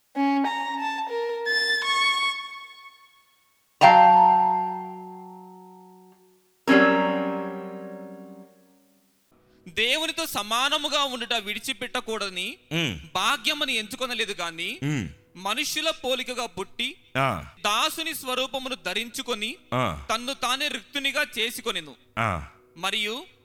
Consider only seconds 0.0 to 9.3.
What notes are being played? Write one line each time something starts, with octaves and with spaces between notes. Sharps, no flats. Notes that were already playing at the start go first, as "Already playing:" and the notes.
C#4
A#5
A5
A#4
A6
C#6
F#3 F5 G5 A5 A#5
F#3 G3 C4 C#4 A#4